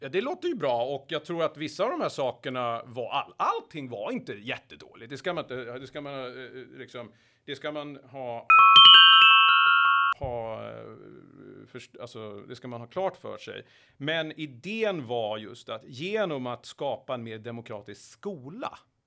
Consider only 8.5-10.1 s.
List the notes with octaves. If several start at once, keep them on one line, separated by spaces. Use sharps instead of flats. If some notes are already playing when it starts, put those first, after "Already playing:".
Already playing: E6 D#7
C#6
C#6 G7
F#7
G6 F7
E6
E7
C#6
F6
F6
C#6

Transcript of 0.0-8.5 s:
Ja, det låter ju bra. Och jag tror att vissa av de här sakerna var... All, allting var inte jättedåligt. Det ska man inte... Det ska man eh, eh, liksom... Det ska man ha...